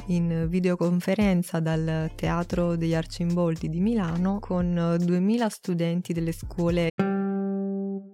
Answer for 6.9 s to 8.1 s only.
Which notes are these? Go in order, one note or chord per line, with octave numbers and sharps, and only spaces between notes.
G3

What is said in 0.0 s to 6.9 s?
in videoconferenza dal Teatro degli Arcimboldi di Milano con 2000 studenti delle scuole